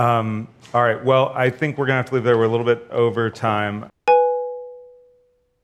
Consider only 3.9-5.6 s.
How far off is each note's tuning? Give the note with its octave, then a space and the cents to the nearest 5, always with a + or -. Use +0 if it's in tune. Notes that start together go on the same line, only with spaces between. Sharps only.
B4 +0 G#5 +0